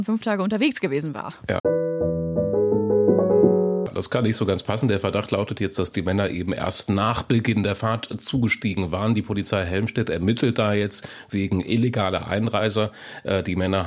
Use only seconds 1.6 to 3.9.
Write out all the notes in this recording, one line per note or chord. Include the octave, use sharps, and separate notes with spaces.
E3 B4 D5
E2 B4 D5
G#2 B4 D5
G#4 B4
G#2 A4
G#4 B4
F#3 B4
C#5
G#4 B4
F#3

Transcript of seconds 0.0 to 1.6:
fünf Tage unterwegs gewesen war. Ja,